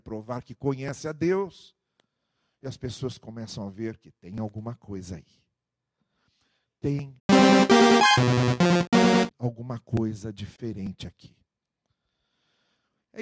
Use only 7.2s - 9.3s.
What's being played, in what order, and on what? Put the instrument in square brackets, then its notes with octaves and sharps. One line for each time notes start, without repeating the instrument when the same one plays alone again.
[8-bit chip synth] G3 C4
A#3 G4
G#5 C6 G6
B2
F3
F#3 A#3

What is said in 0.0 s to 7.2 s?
provar que conhece a Deus. E as pessoas começam a ver que tem alguma coisa aí. Tem